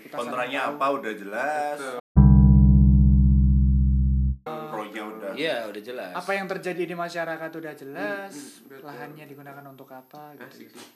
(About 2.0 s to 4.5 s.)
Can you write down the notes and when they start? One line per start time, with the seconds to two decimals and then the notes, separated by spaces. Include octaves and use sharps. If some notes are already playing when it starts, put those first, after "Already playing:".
2.16 C2 D3 G3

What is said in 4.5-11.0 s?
pro-nya udah. iya udah jelas apa yang terjadi di masyarakat udah jelas lahannya digunakan untuk apa gitu